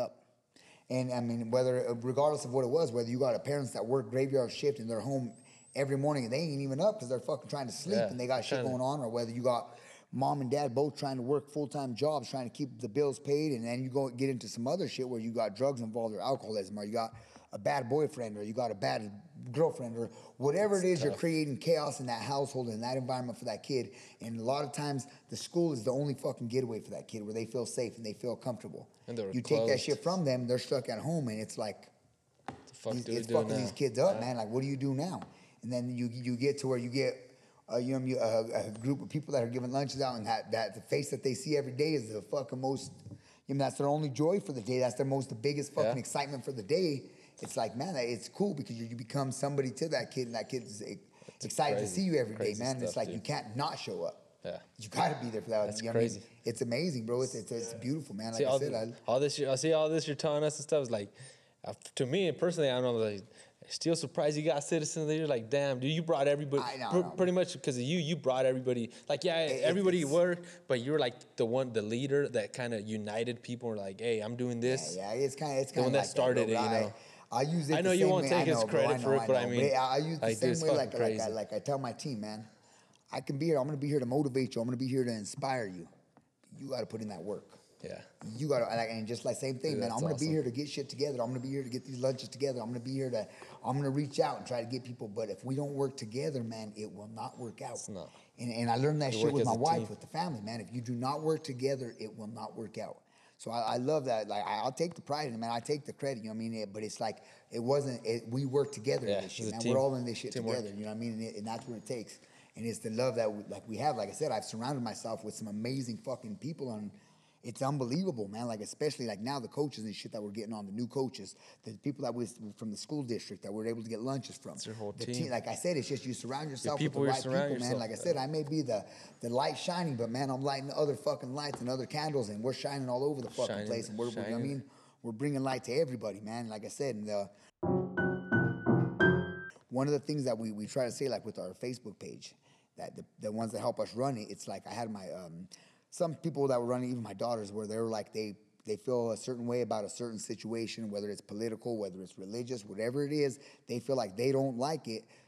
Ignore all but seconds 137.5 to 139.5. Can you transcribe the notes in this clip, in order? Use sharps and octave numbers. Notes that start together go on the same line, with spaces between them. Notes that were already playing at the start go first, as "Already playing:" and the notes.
F2 C#3 F#3
F2 C#3 F#3 F#6
C2 A#2 F3 F#6
C2 A#2 F3
F#2 C#3 F3 G6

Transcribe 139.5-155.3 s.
one of the things that we, we try to say, like with our Facebook page, that the, the ones that help us run it, it's like I had my um, some people that were running, even my daughters, where they were like they they feel a certain way about a certain situation, whether it's political, whether it's religious, whatever it is, they feel like they don't like it.